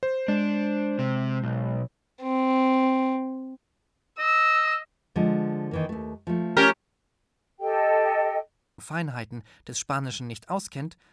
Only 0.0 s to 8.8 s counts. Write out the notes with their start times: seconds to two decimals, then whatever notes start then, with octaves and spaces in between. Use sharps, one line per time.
0.03 C5
0.28 G#3 D4
0.99 C3
1.44 B1
2.22 C4
4.19 D#5 E6
5.16 D3 F3 G#3
5.71 D#3 E3 A#3
5.89 D#2 A3
6.27 F3 A3
6.57 C#4 G4 A#4
7.60 G4 A4 D#5 G5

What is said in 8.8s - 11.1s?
Feinheiten des Spanischen nicht auskennt,